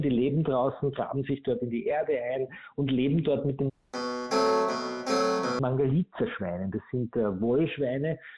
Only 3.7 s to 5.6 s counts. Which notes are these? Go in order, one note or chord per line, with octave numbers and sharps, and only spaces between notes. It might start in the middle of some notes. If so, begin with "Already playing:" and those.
B2
F#3 A3 C4
B2
F#3 A3 C4
B2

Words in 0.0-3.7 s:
Die leben draußen, graben sich dort in die Erde ein und leben dort mit den